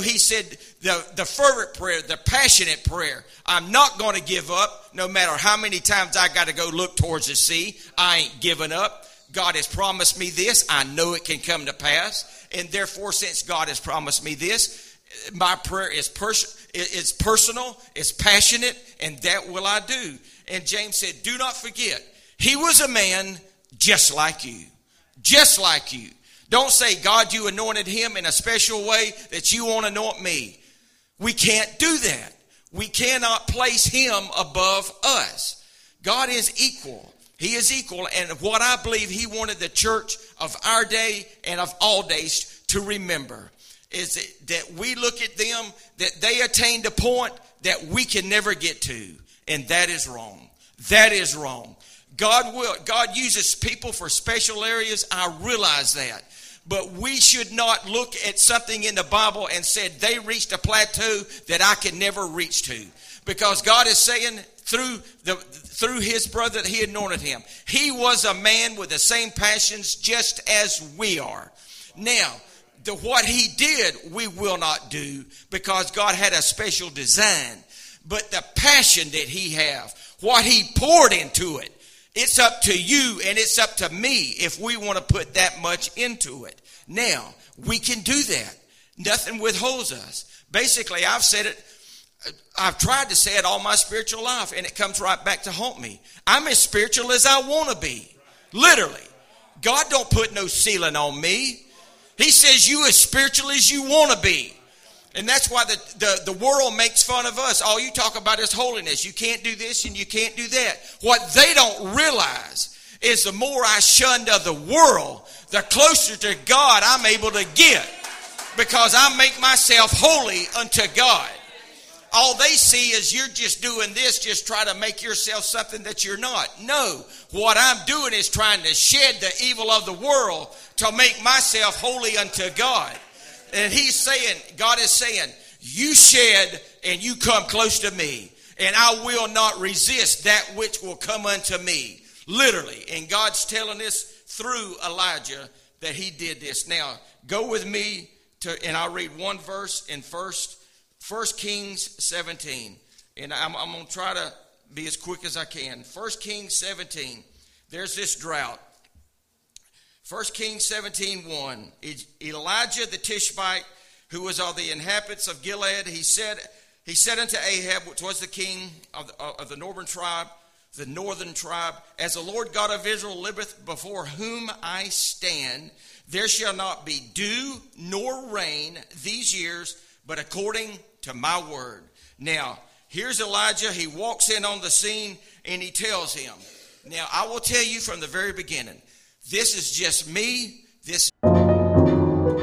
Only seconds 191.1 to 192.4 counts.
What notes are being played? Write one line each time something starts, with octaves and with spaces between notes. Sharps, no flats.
F#1 F#2 F3 D#5
D#5
F2 D#3 F#3
B4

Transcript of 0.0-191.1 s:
he said, the, the fervent prayer, the passionate prayer, I'm not going to give up no matter how many times I got to go look towards the sea. I ain't giving up. God has promised me this. I know it can come to pass. And therefore, since God has promised me this, my prayer is, pers- is personal, it's passionate, and that will I do. And James said, Do not forget, he was a man just like you. Just like you. Don't say, God, you anointed him in a special way that you won't anoint me. We can't do that. We cannot place him above us. God is equal. He is equal. And what I believe he wanted the church of our day and of all days to remember is that we look at them, that they attained a point that we can never get to. And that is wrong. That is wrong. God will, God uses people for special areas. I realize that. But we should not look at something in the Bible and said they reached a plateau that I can never reach to. Because God is saying through the through his brother that he anointed him. He was a man with the same passions just as we are. Now, the, what he did, we will not do because God had a special design. But the passion that he have, what he poured into it, it's up to you and it's up to me if we want to put that much into it. Now, we can do that. Nothing withholds us. Basically, I've said it I've tried to say it all my spiritual life, and it comes right back to haunt me. I'm as spiritual as I want to be. Literally. God don't put no ceiling on me. He says you as spiritual as you want to be. And that's why the, the, the world makes fun of us. All you talk about is holiness. You can't do this and you can't do that. What they don't realize is the more I shunned of the world, the closer to God I'm able to get. Because I make myself holy unto God all they see is you're just doing this, just try to make yourself something that you're not. No, what I'm doing is trying to shed the evil of the world to make myself holy unto God. And he's saying, God is saying, you shed and you come close to me, and I will not resist that which will come unto me. Literally. And God's telling us through Elijah that he did this. Now, go with me to, and I'll read one verse in first first Kings 17. And I'm, I'm going to try to be as quick as I can. First Kings 17. There's this drought. 1 Kings 17 1. Elijah the Tishbite, who was of the inhabitants of Gilead, he said, he said unto Ahab, which was the king of the, of the northern tribe, the northern tribe, As the Lord God of Israel liveth, before whom I stand, there shall not be dew nor rain these years, but according to my word. Now, here's Elijah. He walks in on the scene and he tells him, Now, I will tell you from the very beginning, this is just me, this